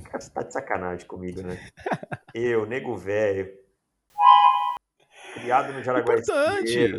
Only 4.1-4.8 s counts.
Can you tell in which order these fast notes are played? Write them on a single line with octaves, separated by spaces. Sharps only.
G#5 B5 C6